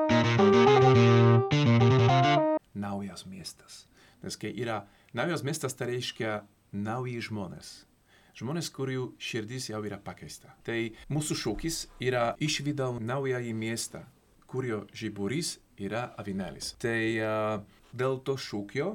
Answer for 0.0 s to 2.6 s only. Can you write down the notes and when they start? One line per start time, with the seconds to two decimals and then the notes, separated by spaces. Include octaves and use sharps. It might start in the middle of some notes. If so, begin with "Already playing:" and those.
Already playing: D#4
0.11 A#2
0.24 A#2
0.38 G#2 G4
0.54 A#2
0.67 C3 G#4
0.77 G4
0.82 C3
0.87 G4
0.95 A#2
1.52 D3
1.66 A#2
1.81 A#2 G4
1.90 C3
1.99 A#2
2.09 C3 F4
2.24 D3
2.38 D#4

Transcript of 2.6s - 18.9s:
naujas miestas. Nes kai yra naujas miestas, tai reiškia nauji žmonės. Žmonės, kurių širdis jau yra pakeista. Tai mūsų šūkis yra išvydau naująjį miestą, kurio žiburys yra avinėlis. Tai uh, dėl to šūkio